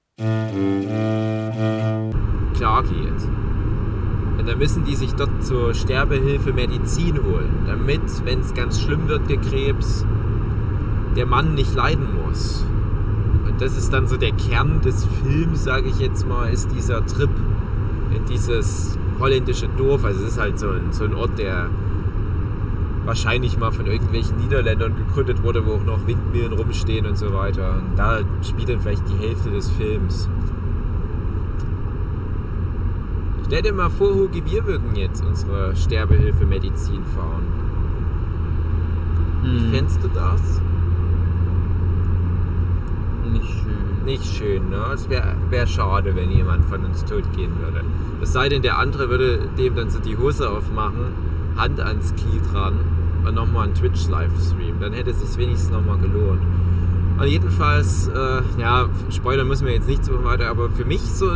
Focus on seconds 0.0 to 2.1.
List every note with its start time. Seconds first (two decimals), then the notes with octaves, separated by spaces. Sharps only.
0.20 A2
0.53 G2
0.87 A2
1.55 A2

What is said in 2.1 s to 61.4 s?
klar geht. Und dann müssen die sich dort zur Sterbehilfe Medizin holen, damit, wenn es ganz schlimm wird, der Krebs, der Mann nicht leiden muss. Und das ist dann so der Kern des Films, sage ich jetzt mal, ist dieser Trip in dieses holländische Dorf. Also es ist halt so ein, so ein Ort, der wahrscheinlich mal von irgendwelchen Niederländern gegründet wurde, wo auch noch Windmühlen rumstehen und so weiter. Und da spielt dann vielleicht die Hälfte des Films. Stell dir mal vor, Hugi, wir würden jetzt unsere Sterbehilfe-Medizin fahren. Wie Hm, fändest du das? nicht schön. Nicht schön, ne? Es wäre wär schade, wenn jemand von uns tot gehen würde. Es sei denn, der andere würde dem dann so die Hose aufmachen, Hand ans Knie dran und nochmal einen Twitch-Livestream. Dann hätte es sich wenigstens nochmal gelohnt. Und jedenfalls, äh, ja, Spoiler müssen wir jetzt nicht so weiter, aber für mich so